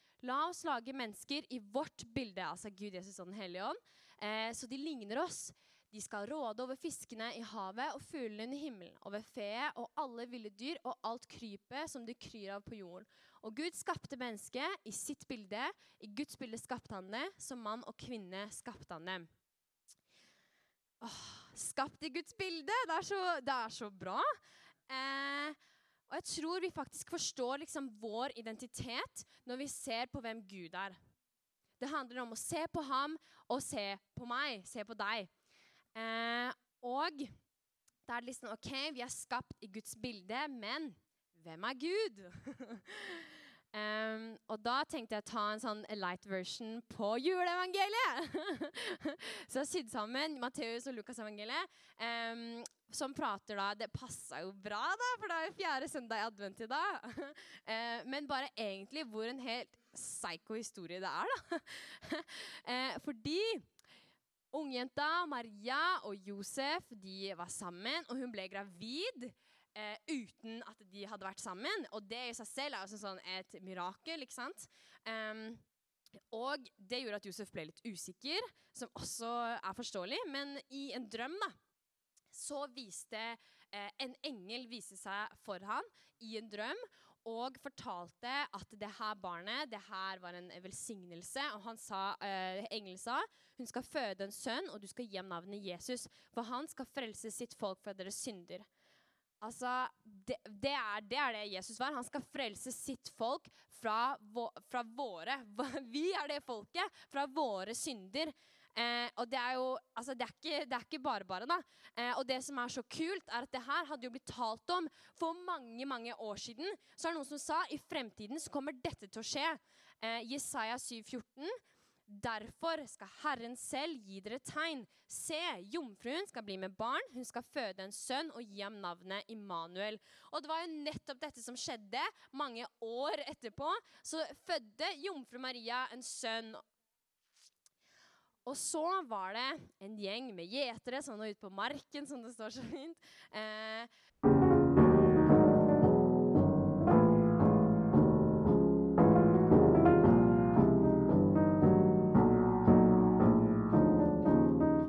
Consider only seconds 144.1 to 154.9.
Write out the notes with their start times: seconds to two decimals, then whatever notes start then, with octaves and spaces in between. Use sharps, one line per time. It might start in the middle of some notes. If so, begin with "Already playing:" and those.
144.23 F#1 E2 C#3 G4
144.42 F#4
144.51 F4
144.76 F1 D#2 D#3 F#3 F#4
144.90 G4
145.03 F#4
145.16 D#4
145.29 A1 G#2 D#3 F#3 D#4
145.43 D4
145.51 D#4
145.56 D4
145.68 D4
145.82 E1 E2 B2 F#3
146.35 G1 F#2 D#3
146.81 E4
146.87 A#1 A2 E3 F4
147.40 A1 G#2 E3
147.93 F1 D#2 D#3 F#4
148.45 C#2 C#3 F3
148.98 A1 G#2 E3 F4
149.16 F4
149.34 F#4
149.50 E1 E2 C3 D#3 F#3 F#4
149.63 F4
149.75 E4
149.85 F4
150.03 C2 A#2 F3
150.56 C#2 C3 F3 E4
150.83 D#4
151.09 G1 G2 E3
151.35 D#4
151.62 A1 G2 D#3 F#3
152.15 B1 A#2 F#3
152.67 B1 A#2 F#3 D#4
153.20 A#1 A2 F3
153.73 E1 D2 D3 F3 D#4
153.99 D4
154.25 D#2 C#3 F3 D#4
154.60 D#4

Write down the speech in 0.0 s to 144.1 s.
La oss lage mennesker i vårt bilde, altså Gud, Jesus og Den hellige ånd, eh, så de ligner oss. De skal råde over fiskene i havet og fuglene i himmelen, over feet og alle ville dyr og alt krypet som det kryr av på jorden. Og Gud skapte mennesket i sitt bilde. I Guds bilde skapte han det. Som mann og kvinne skapte han dem. åh, skapt i Guds bilde. Det er så, det er så bra. Eh, og jeg tror vi faktisk forstår liksom vår identitet når vi ser på hvem Gud er. Det handler om å se på ham og se på meg, se på deg. Eh, og da er det liksom OK, vi er skapt i Guds bilde, men hvem er Gud? um, og da tenkte jeg å ta en sånn light version på juleevangeliet. Så jeg sydde sydd sammen Matteus og Lukas-evangeliet, um, som prater da Det passa jo bra, da, for det er jo fjerde søndag i advent i dag. uh, men bare egentlig hvor en helt psycho historie det er, da. uh, fordi Ungjenta Maria og Josef de var sammen, og hun ble gravid eh, uten at de hadde vært sammen. Og det i seg selv er også sånn et mirakel. ikke sant? Um, og det gjorde at Josef ble litt usikker, som også er forståelig. Men i en drøm da, så viste eh, en engel viste seg for han i en drøm og fortalte at det her barnet det her var en velsignelse. Og han sa, eh, engelen sa hun skal føde en sønn, og du skal gi ham navnet Jesus. For han skal frelse sitt folk fra deres synder. Altså, det, det, er, det, er, det Jesus var. Han skal frelse sitt folk fra, fra våre Vi er det folket. Fra våre synder. Eh, og det er jo altså det er ikke, det er ikke bare bare, da. Eh, og det som er så kult, er at det her hadde jo blitt talt om for mange mange år siden. Så er det noen som sa i fremtiden så kommer dette til å skje. Eh, Jesaja 7,14. Derfor skal Herren selv gi dere tegn. Se, jomfruen skal bli med barn, hun skal føde en sønn og gi ham navnet Immanuel. Og det var jo nettopp dette som skjedde mange år etterpå. Så fødte jomfru Maria en sønn, og så var det en gjeng med gjetere som var ute på marken, som det står så fint, eh,